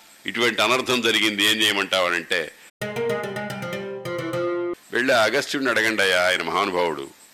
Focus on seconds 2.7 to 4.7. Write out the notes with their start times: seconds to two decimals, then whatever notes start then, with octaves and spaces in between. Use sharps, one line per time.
2.81 G#3
2.96 A#3
3.09 G#3
3.23 G3
3.36 G#3
3.50 G3
3.62 F3
3.73 G3
4.05 F3
4.18 E3
4.33 F3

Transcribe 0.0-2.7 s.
ఇటువంటి అనర్థం జరిగింది ఏం చేయమంటావనంటే